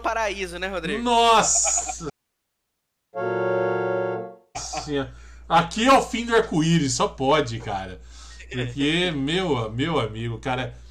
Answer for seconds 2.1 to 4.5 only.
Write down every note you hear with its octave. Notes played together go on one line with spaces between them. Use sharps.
A#2 F#3 A4 C#5 F5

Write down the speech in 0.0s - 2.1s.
paraíso, né, Rodrigo? Nossa